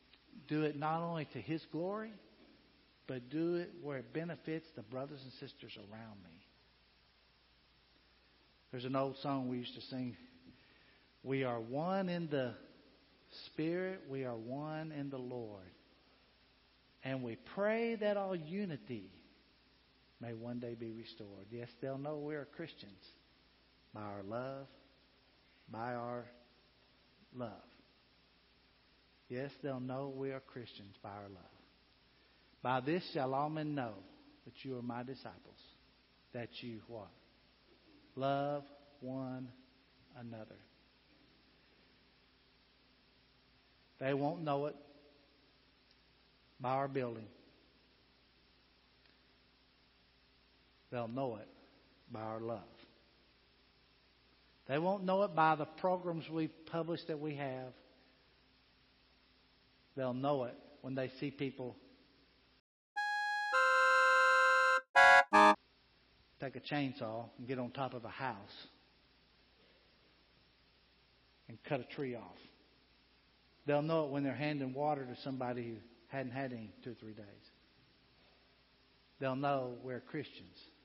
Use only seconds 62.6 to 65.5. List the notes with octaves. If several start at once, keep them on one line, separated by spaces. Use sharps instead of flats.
G#5
C5 E6 F6
C#5 F5 F#5 G#5 B5
G#3 D#4 G#5 A5 D6